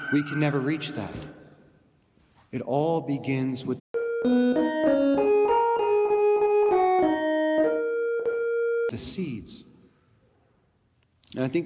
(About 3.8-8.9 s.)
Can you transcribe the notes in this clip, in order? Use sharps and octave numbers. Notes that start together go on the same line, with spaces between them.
A#4
B3 B4
D#4 D#5
C#4 C#5
G#4 G#5
A#4 A#5
G#4 G#5
G#4 G#5
G#4 G#5
G#5
F#4 F#5
D#4 D#5
A#4
A#4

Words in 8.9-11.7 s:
the seeds. And I think